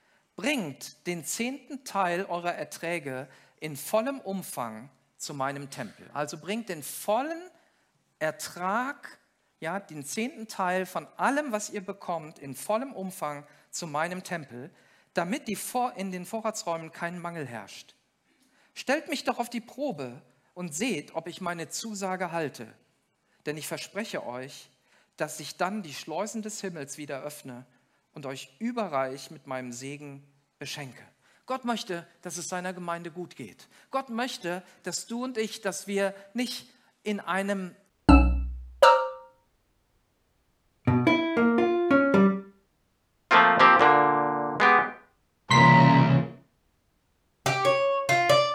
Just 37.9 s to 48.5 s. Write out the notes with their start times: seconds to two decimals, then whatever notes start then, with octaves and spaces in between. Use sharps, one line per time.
38.09 B1 C#4 E6 E7
38.82 C5 A#5 D6 E6 F6
40.87 B2
41.07 E4
41.37 A#3
41.58 F4
41.91 C#4
42.14 G3
43.31 F3 A3 A#3 C4 F4
43.60 F3 A#3 C4 G4
43.79 A#2 D3 A#3
44.60 G#3 B3 G4
45.50 C2 A#2 C#3 E3 A#5 C6 B6
47.46 G4
47.65 C#5
48.09 F4
48.29 D5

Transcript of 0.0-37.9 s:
bringt den zehnten Teil eurer Erträge in vollem Umfang zu meinem Tempel. Also bringt den vollen Ertrag, ja, den zehnten Teil von allem, was ihr bekommt, in vollem Umfang zu meinem Tempel, damit die Vor in den Vorratsräumen kein Mangel herrscht. Stellt mich doch auf die Probe und seht, ob ich meine Zusage halte. Denn ich verspreche euch, dass ich dann die Schleusen des Himmels wieder öffne und euch überreich mit meinem Segen beschenke. Gott möchte, dass es seiner Gemeinde gut geht. Gott möchte, dass du und ich, dass wir nicht in einem,